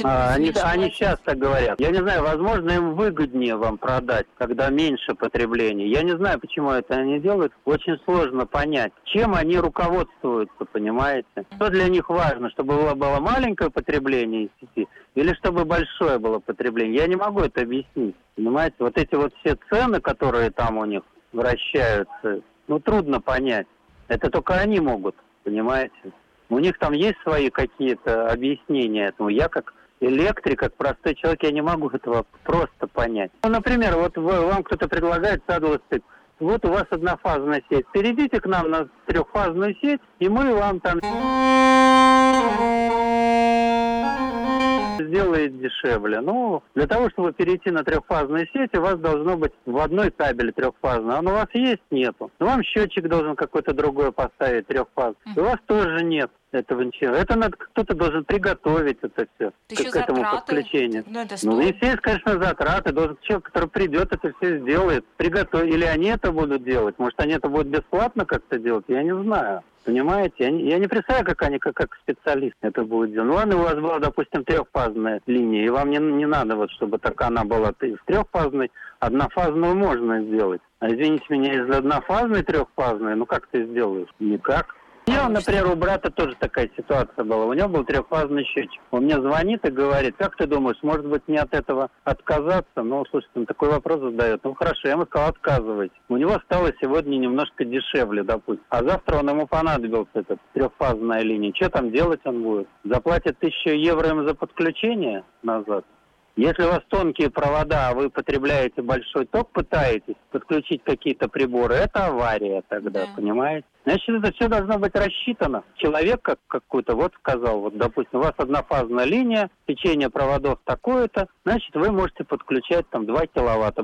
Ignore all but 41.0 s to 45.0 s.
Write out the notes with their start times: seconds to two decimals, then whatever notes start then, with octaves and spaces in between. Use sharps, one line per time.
41.03 G#3
41.11 A#3
41.20 C4
42.33 C4
42.41 A#3
42.49 G#3
42.57 A#3
42.89 A#3
44.03 C#4
44.17 C4
44.31 A#3
44.45 C4
44.60 C4
44.78 G#3